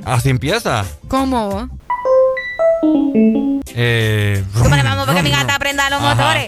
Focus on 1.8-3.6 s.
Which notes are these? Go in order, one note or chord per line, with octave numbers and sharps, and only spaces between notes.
B5
C5
B6
E5
D#4
C#4
A3
C#4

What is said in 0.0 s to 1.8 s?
Así empieza. ¿Cómo?